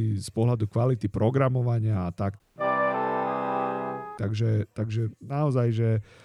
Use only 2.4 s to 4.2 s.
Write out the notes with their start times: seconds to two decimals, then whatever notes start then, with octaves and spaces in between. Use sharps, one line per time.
2.58 C3 E3 G3 D5
2.92 A4
3.26 G#4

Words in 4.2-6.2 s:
Takže, takže naozaj, že